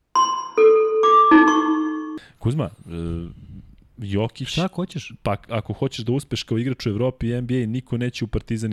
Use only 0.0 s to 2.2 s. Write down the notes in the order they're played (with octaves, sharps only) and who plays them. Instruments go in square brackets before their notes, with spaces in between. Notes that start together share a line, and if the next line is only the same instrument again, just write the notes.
[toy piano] C6
A4
D6
D#4
C#6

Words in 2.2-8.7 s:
Kuzma, e, Jokić... Šta hoćeš? Pa ako hoćeš da uspeš kao igrač u Evropi i NBA, niko neće u Partizan